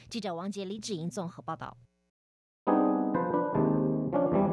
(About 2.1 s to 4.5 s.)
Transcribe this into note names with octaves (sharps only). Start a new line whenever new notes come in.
G3 B3 C4 D4 D#4 G#4
F3 B4 C5 A5
D4 B4
D#2 C3 G#3 A5
F3 C#4 D4
E2 E3 G3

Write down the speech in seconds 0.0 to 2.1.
记者王杰、李芷莹综合报道。